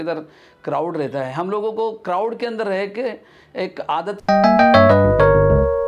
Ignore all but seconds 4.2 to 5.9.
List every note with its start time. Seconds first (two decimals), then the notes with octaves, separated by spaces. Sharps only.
4.29 G3 D#5 G5
4.44 A#3 E5 G#5
4.59 A#3 D#5 G5
4.74 G2 C#5 E5
4.90 G2 B4 D#5
5.05 G1
5.20 G1 A#4 C#5
5.35 G1
5.50 C#2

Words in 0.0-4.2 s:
इधर क्राउड रहता है। हम लोगों को क्राउड के अंदर रह के एक आदत